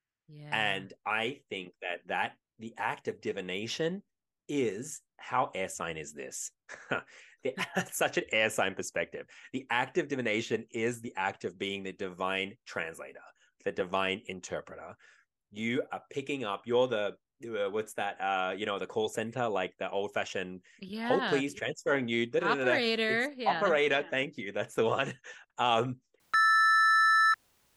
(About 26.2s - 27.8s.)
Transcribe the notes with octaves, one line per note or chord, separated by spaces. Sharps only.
E6 A6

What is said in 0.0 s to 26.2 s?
yeah. and i think that that the act of divination is how air sign is this? such an air sign perspective. The act of divination is the act of being the divine translator, the divine interpreter. You are picking up, you're the uh, what's that uh you know the call center like the old fashioned yeah hold please transferring you operator yeah. operator thank you that's the one um